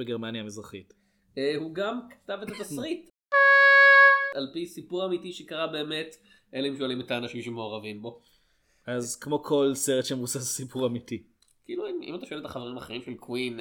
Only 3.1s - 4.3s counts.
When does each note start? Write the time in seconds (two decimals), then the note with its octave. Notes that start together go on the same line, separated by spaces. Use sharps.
3.34 C#5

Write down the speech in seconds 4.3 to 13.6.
על פי סיפור אמיתי שקרה באמת, אלא אם שואלים את האנשים שמעורבים בו. אז כמו כל סרט שמבוסס סיפור אמיתי. כאילו אם, אם אתה שואל את החברים האחרים של קווין,